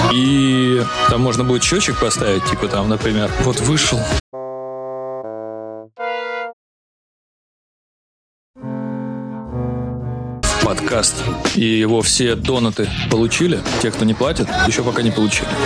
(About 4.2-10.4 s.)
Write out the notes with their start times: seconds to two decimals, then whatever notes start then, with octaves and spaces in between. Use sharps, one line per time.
4.33 C3
5.23 A2
5.99 A#3 B4 F5
8.58 C3 A3
9.47 D2 B2
10.00 B2 D3